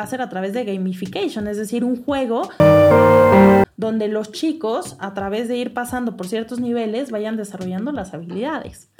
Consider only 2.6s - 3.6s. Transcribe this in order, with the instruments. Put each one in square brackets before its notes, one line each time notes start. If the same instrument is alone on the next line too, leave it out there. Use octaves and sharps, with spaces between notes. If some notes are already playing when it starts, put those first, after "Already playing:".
Already playing: [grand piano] G2 D#3 [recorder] D5
[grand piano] A#3 [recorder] C5
[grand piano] G3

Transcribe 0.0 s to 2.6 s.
a ser a través de gamification, es decir, un juego